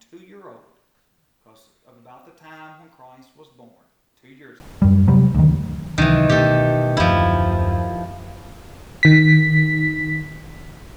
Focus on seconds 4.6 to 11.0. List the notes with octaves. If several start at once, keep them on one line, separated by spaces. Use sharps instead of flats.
F#2 G3
C3 F#3 G3
D2 D#3
C#2 C3 D#3 E3 F#3
B2 A3 G4 A4
D#1 F#2 F3 E4
D#3 B6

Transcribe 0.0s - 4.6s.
two year old, because of about the time when Christ was born, two years